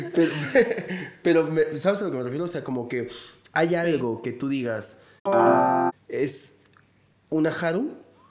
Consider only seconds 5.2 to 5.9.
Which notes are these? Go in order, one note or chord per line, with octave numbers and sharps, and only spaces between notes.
G3
A#2
F3
C3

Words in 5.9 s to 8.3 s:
es una Haru